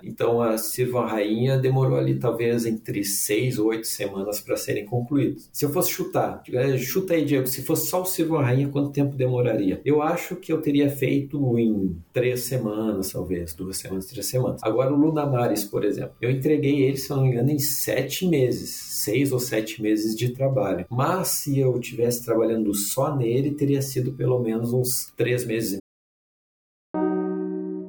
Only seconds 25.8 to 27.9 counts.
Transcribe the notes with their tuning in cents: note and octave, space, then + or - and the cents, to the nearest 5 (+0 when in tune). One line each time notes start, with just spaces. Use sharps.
F#3 +0 D#4 +0 F#4 +35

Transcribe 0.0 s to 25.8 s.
Então a Silva Rainha demorou ali talvez entre seis ou oito semanas para serem concluídos. Se eu fosse chutar, chuta aí, Diego, se fosse só o Silva Rainha, quanto tempo demoraria? Eu acho que eu teria feito em três semanas, talvez, duas semanas, três semanas. Agora o Lunamares, por exemplo, eu entreguei ele, se eu não me engano, em sete meses, seis ou sete meses de trabalho. Mas se eu tivesse trabalhando só nele, teria sido pelo menos uns três meses e